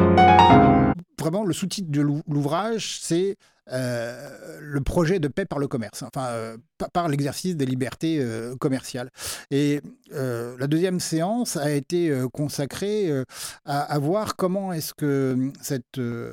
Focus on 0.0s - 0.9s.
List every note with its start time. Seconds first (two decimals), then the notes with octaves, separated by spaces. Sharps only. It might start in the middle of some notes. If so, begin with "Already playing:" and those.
Already playing: F#2 F3 G#3
0.17 F#5
0.28 G#5
0.39 A#5
0.50 C#2 C3 D#3 G#3 F5